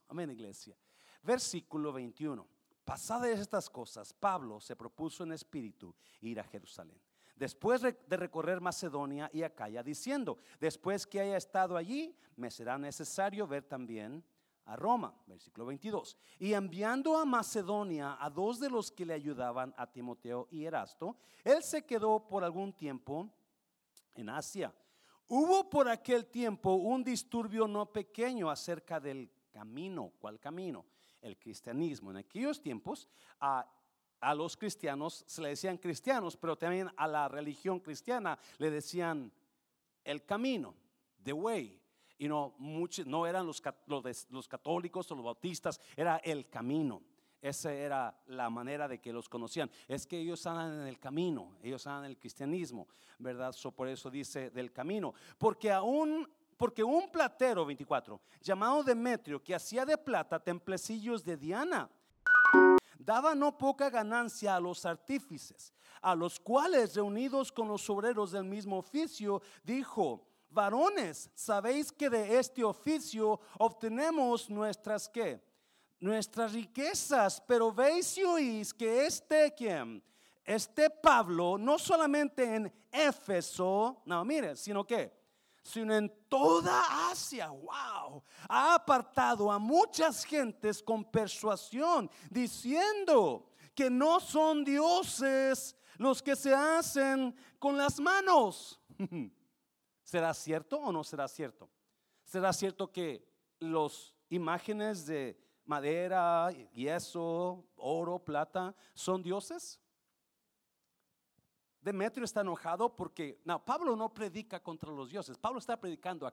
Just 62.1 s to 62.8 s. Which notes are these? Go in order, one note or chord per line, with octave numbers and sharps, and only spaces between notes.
F#6
D#6
C#6
C#4 F#4 A#5